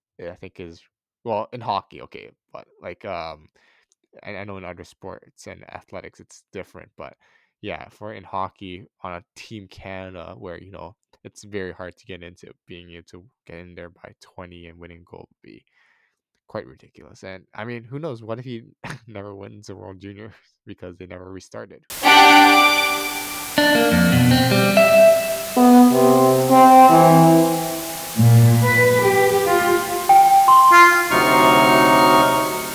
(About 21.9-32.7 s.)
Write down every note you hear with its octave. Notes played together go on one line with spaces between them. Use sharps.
D4 G4 F#5 F#6 D7
D6
D4
A#3
F2
B2
C4
G3
E5
B3
C3
C4
E3
A#2
B4
G4
F4
G5
C6
F4
D2 C3 F#3 D#4 C#6 F6